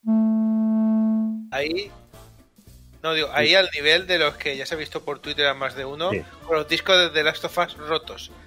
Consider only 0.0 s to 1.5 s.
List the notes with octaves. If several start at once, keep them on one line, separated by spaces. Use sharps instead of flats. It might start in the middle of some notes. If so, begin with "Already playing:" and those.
A3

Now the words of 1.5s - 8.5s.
ahí. No, digo, ahí al nivel de los que ya se ha visto por Twitter a más de uno, Sí. con los discos de The Last of Us rotos.